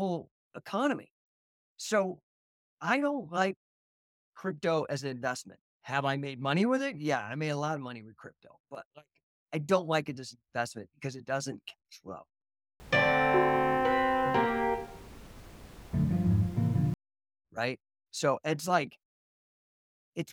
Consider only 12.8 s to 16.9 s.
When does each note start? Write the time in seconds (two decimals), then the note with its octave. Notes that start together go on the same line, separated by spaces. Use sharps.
12.93 D3 A3 C4 D5
13.34 F#4
13.85 B4
14.34 A#3 G4
15.93 B1 F#2 D3 A3
16.09 G2 D3 F3
16.24 G#1 F2 G#2
16.41 F3
16.56 A2 C3 E3 A#3
16.75 F2 B2 D3 F3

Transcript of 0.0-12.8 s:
whole economy. So I don't like crypto as an investment. Have I made money with it? Yeah, I made a lot of money with crypto, but like I don't like it as an investment because it doesn't cash flow.